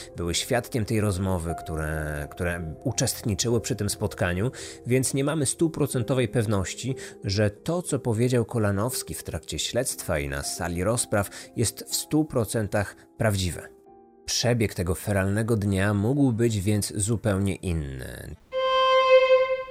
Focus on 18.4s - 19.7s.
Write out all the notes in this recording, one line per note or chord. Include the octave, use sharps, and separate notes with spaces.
C5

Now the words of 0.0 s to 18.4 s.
były świadkiem tej rozmowy, które, które uczestniczyły przy tym spotkaniu, więc nie mamy stuprocentowej pewności, że to, co powiedział Kolanowski w trakcie śledztwa i na sali rozpraw, jest w stu procentach prawdziwe. Przebieg tego feralnego dnia mógł być więc zupełnie inny.